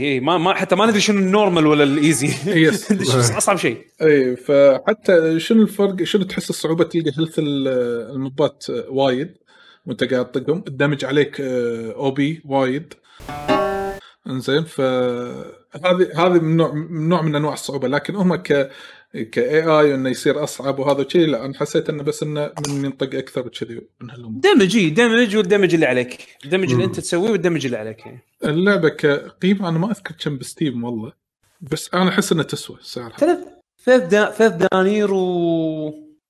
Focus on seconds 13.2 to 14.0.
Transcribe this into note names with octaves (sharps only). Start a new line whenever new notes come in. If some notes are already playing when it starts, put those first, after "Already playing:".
D3
G3 C#4 D#4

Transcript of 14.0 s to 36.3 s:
إنزين فهذه هذه من نوع من نوع من أنواع الصعوبة. لكن هم ك ك AI إنه يصير أصعب وهذا وشي لا أنا حسيت إنه بس إنه من ينطق أكثر وكذي. من هالامور damage إي damage وال damage اللي عليك. ال damage اللي. أنت تسويه وال damage اللي عليك يعني. اللعبة كقيمه أنا ما أذكر كم ب Steam والله بس أنا أحس انها تسوى سعرها ثلاث ثلاث دا ثلاث دنانير و